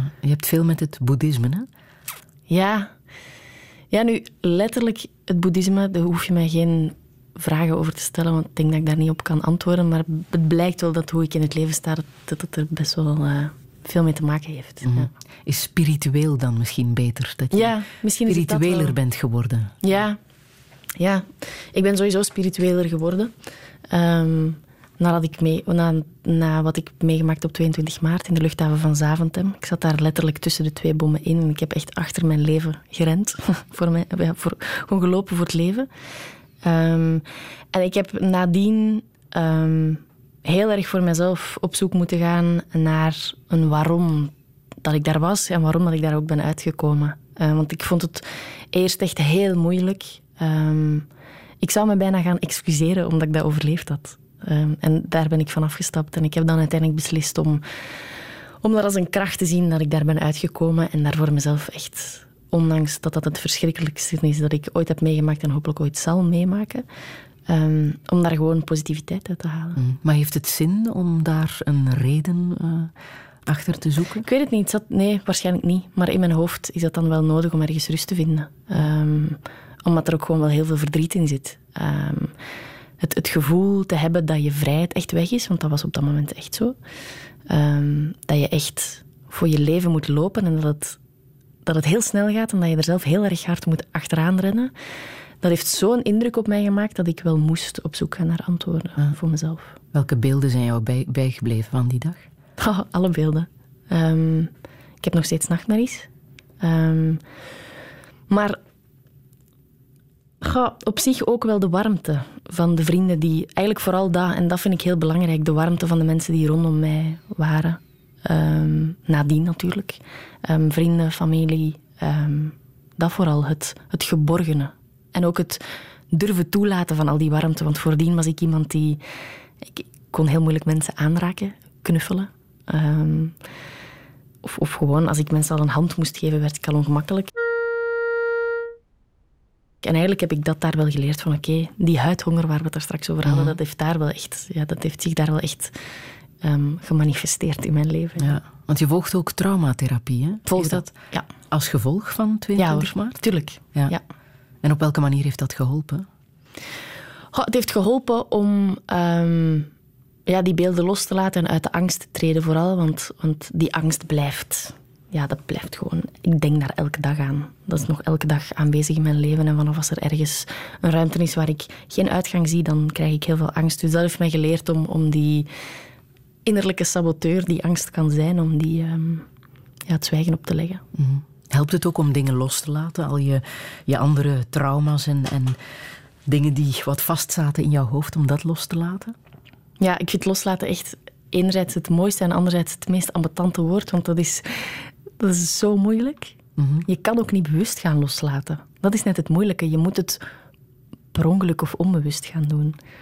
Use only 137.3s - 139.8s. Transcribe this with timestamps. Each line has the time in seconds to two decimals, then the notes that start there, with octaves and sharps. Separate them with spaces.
137.37 A#4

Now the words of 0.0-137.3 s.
Je hebt veel met het boeddhisme, hè? Ja. Ja, nu, letterlijk, het boeddhisme, daar hoef je mij geen vragen over te stellen, want ik denk dat ik daar niet op kan antwoorden. Maar het blijkt wel dat hoe ik in het leven sta, dat, het er best wel eh, veel mee te maken heeft. Mhm. ja. Is spiritueel dan misschien beter? Dat je Ja, misschien is het dat spiritueler bent geworden. Ja. Ja, ik ben sowieso spiritueler geworden. Ehm, ik mee, na, na wat ik meegemaakt op 22 maart in de luchthaven van Zaventem. Ik zat daar letterlijk tussen de twee bommen in en ik heb echt achter mijn leven gerend. voor mij, voor, gewoon gelopen voor het leven. Ehm, en ik heb nadien ehm, heel erg voor mezelf op zoek moeten gaan naar een waarom dat ik daar was en waarom dat ik daar ook ben uitgekomen. Want ik vond het eerst echt heel moeilijk. Ehm, ik zou me bijna gaan excuseren omdat ik dat overleefd had. Ehm, en daar ben ik van afgestapt. En ik heb dan uiteindelijk beslist om, om dat als een kracht te zien dat ik daar ben uitgekomen. En daar voor mezelf echt, ondanks dat dat het verschrikkelijkste is dat ik ooit heb meegemaakt en hopelijk ooit zal meemaken, ehm, om daar gewoon positiviteit uit te halen. Mhm. Maar heeft het zin om daar een reden eh, achter te zoeken? Ik weet het niet. Zat, nee, waarschijnlijk niet. Maar in mijn hoofd is dat dan wel nodig om ergens rust te vinden. Ehm, omdat er ook gewoon wel heel veel verdriet in zit. Ehm, het, het gevoel te hebben dat je vrijheid echt weg is, want dat was op dat moment echt zo. Ehm, dat je echt voor je leven moet lopen en dat het, dat het heel snel gaat en dat je er zelf heel erg hard moet achteraan rennen. Dat heeft zo'n indruk op mij gemaakt dat ik wel moest op zoek gaan naar antwoorden voor mezelf. Welke beelden zijn jou bij, bijgebleven van die dag? Oh, alle beelden. Ehm, ik heb nog steeds nachtmerries. Ehm, maar op zich ook wel de warmte van de vrienden die... Eigenlijk vooral dat, en dat vind ik heel belangrijk, de warmte van de mensen die rondom mij waren. Ehm, nadien natuurlijk. Vrienden, familie. dat vooral, het, het geborgene. En ook het durven toelaten van al die warmte. Want voordien was ik iemand die... Ik kon heel moeilijk mensen aanraken, knuffelen. Ehm, of, of gewoon, als ik mensen al een hand moest geven, werd ik al ongemakkelijk.